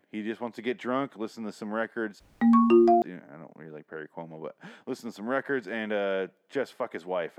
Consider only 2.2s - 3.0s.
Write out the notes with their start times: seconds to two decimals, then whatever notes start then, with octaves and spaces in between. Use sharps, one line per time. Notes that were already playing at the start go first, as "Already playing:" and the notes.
2.41 A#3
2.53 C#6
2.70 F4
2.88 F5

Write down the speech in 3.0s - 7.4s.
You know, I don't really like Perry Como, but listen to some records and uh, just fuck his wife.